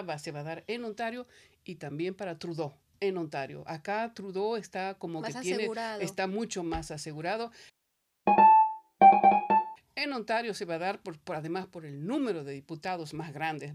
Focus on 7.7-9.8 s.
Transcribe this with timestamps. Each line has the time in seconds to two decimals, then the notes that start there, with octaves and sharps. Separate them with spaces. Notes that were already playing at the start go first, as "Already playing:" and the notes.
8.27 G#5
8.38 A5
9.01 G5
9.12 G#5
9.23 G5
9.31 G#5
9.50 A5